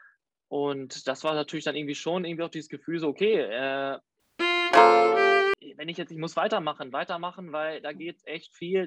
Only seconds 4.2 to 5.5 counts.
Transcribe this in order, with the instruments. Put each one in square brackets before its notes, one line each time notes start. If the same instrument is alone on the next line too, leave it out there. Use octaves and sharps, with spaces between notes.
[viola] F4
[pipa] C#3 F3 A#3 [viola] F4 A4
[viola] G4